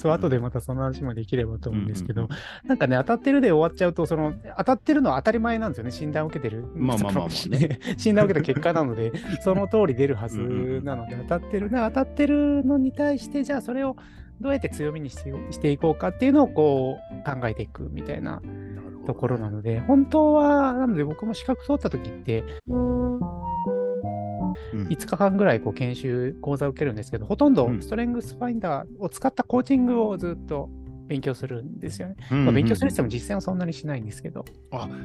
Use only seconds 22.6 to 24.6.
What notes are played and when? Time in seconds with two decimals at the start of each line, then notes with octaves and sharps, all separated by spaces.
22.67 D1 C2 B3
23.21 D#1 F3
23.42 A#5
23.66 G3 B4
24.03 G#2 F5
24.38 G#1 F#3 D4